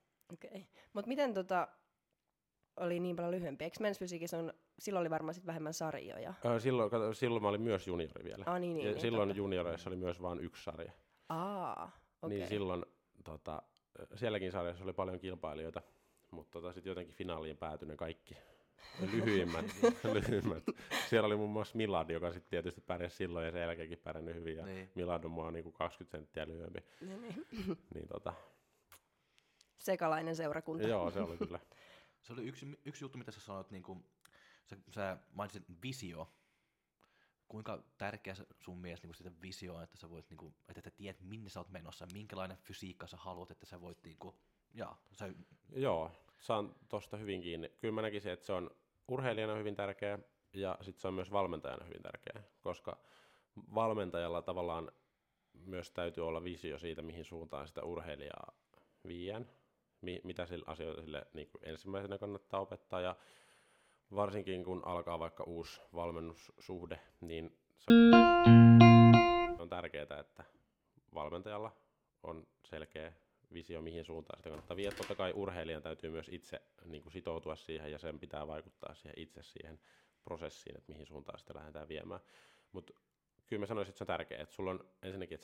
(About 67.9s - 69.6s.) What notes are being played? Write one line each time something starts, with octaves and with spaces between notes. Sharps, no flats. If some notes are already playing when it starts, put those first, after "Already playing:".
Already playing: A#3
F4
A#2
F4
F4